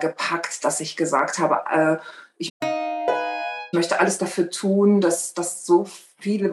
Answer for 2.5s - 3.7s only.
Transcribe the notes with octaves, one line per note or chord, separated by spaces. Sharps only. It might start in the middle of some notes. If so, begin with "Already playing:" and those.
D#4 F5
B4 D#5 G#5